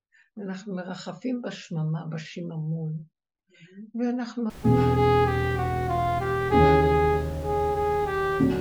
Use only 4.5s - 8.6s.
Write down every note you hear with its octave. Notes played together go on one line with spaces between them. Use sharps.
E1 E2 C3 G#4
G#4
G4
F#4
F4
G4
D#2 C#3 E3 G#4
G#4
G#4
G#4
G4
D3 F#3